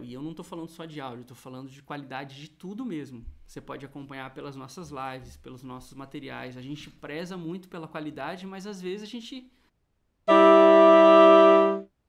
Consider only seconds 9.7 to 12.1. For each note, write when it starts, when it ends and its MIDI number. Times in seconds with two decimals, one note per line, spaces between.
10.29 11.79 55
10.29 11.79 64
10.29 11.79 67
10.29 11.79 74
10.29 11.79 76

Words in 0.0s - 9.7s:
E eu não estou falando só de áudio, estou falando de qualidade de tudo mesmo. Você pode acompanhar pelas nossas lives, pelos nossos materiais. A gente preza muito pela qualidade, mas às vezes a gente